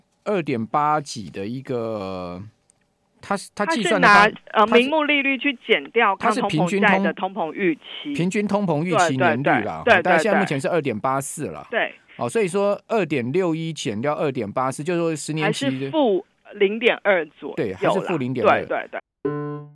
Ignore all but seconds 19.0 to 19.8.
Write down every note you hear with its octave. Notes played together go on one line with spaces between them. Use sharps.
D3